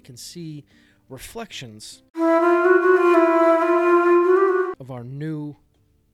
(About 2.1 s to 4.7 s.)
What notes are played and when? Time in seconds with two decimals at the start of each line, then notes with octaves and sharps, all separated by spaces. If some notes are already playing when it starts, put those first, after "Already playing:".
2.16 E4
2.41 F4
2.64 F#4
2.81 F#4
2.97 F4
3.14 E4
3.62 F4
4.24 F#4
4.36 G4
4.48 F#4